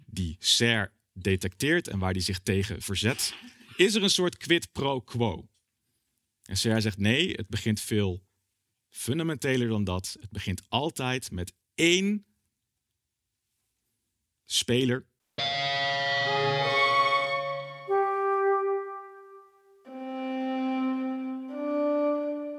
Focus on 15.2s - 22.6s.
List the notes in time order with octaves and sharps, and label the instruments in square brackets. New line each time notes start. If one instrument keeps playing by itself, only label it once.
[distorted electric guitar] C#5 F5
[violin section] G#4
C#6
[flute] G4
[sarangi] C4
D4